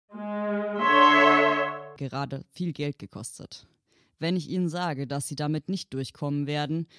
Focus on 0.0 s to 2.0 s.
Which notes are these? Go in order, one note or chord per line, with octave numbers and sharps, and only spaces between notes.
G#3
D3 C#5 E5 C6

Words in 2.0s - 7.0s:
gerade viel Geld gekostet. Wenn ich Ihnen sage, dass Sie damit nicht durchkommen werden,